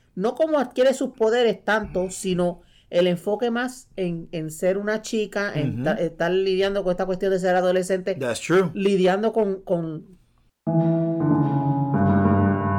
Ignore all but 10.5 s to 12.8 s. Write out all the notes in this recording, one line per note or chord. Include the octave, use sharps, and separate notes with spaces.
E3
D3
C#3
G2
G2
G2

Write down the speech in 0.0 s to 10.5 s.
no como adquiere sus poderes tanto, sino el enfoque más en, en ser una chica, en estar lidiando con esta cuestión de ser adolescente, That's true. lidiando con, con,